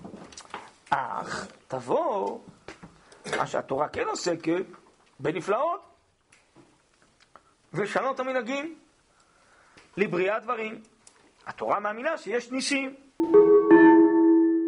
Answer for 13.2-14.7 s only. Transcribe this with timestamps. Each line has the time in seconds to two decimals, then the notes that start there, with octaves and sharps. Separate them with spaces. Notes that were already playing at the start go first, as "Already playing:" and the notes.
Already playing: E4
13.34 G#4
13.71 E4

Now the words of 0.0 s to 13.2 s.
אך תבוא, מה שהתורה כן עוסקת, בנפלאות, ושנות המנהגים לבריאת דברים. התורה מאמינה שיש ניסים,